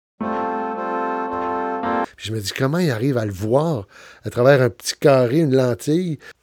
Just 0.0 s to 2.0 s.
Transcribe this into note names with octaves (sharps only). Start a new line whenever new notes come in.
G3 A3 C4 F4 A4 C5
G3 C4 F4 A4 C5
G3 C4 F4 A4 C5
G3 A#3 C4 F4 A4 C5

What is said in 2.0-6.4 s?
Puis je me dis, comment il arrive à le voir à travers un petit carré, une lentille?